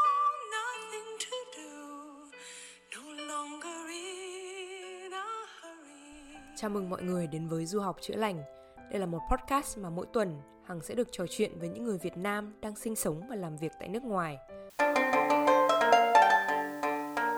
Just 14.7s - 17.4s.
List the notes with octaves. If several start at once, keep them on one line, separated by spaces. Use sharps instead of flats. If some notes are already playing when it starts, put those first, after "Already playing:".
F3 D4
C4
D3 C4
D4
D3 C5
E5
A#3
F5
G3 A5
G5
A5
D3
D3
A#3